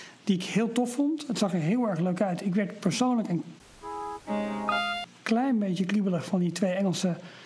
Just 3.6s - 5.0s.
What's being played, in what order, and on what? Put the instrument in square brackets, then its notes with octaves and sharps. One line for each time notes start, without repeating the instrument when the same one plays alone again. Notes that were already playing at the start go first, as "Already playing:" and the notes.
[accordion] E4 G#4
[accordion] C3 C#4 D#4 [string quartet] G#3
[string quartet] F5 [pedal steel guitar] D#6 F6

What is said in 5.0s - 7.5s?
klein beetje kriebelig van die twee Engelse